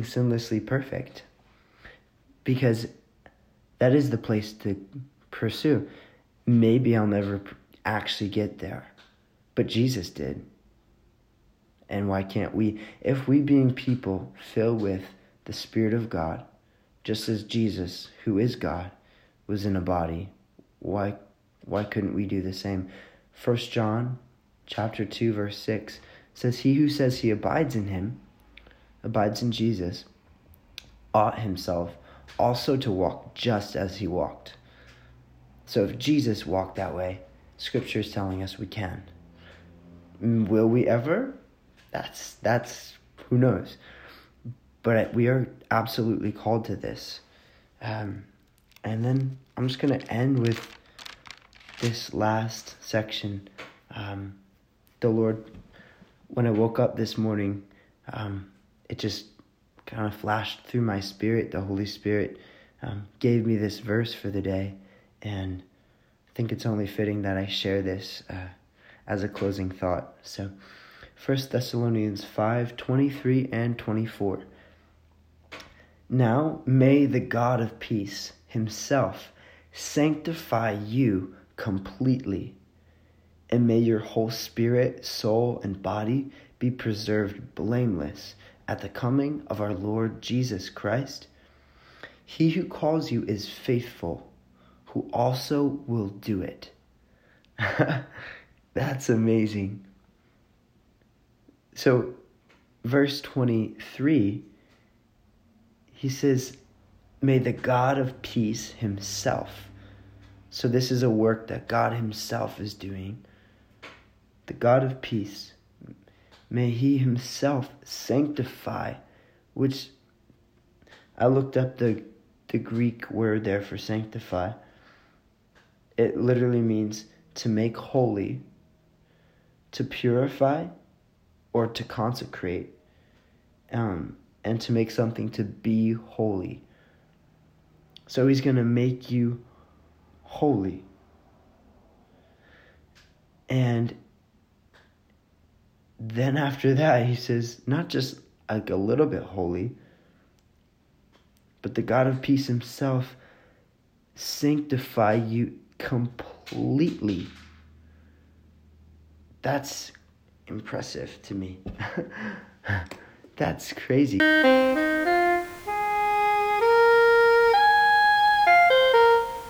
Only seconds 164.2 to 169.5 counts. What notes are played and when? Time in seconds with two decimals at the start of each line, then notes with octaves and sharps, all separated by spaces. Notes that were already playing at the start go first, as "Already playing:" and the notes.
Already playing: D#4
164.43 C4
164.75 D#4
165.05 F4
165.68 G#4
166.61 A#4
167.54 G#5
168.47 F5
168.70 C5
168.93 A#4